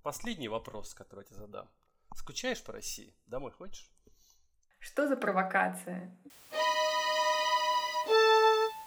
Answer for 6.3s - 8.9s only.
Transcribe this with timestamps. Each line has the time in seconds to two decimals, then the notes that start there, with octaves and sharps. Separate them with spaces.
6.54 D#5 B5
8.08 A4 A5